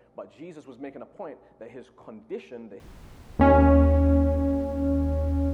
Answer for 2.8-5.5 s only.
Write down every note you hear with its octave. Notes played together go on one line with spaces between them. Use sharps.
D#2 C#4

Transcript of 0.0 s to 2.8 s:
but Jesus was making a point that his condition, that